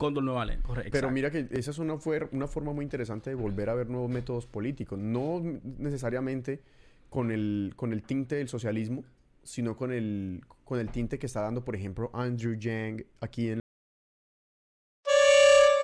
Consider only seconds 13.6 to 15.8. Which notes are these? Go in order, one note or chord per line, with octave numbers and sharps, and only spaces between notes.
C#5 D5